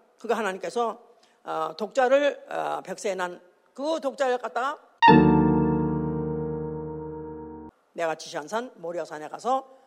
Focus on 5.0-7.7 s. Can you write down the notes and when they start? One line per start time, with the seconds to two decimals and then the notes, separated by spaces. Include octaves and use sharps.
5.02 A#5
5.08 D#2 D3 F#3 A#3 D#4 A5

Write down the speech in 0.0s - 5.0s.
그가 하나님께서 어, 독자를 어, 백세에 난 그 독자를 갖다가